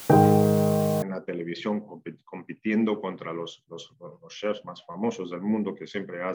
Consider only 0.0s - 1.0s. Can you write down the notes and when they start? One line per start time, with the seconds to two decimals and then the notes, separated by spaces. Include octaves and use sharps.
0.10 G#2 D#3 G5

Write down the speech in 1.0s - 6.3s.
la televisión compitiendo contra los, chefs más famosos del mundo que siempre ha